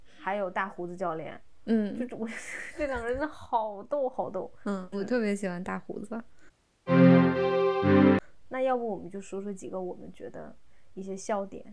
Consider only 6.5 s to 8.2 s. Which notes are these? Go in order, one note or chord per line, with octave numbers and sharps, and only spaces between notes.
F2 C3 F3 C4 G4 C5
G4 C5
G2 D3 G3 C4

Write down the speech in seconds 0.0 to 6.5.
还有大胡子教练。嗯，就我这两个人真的好逗，好逗。嗯，我特别喜欢大胡子。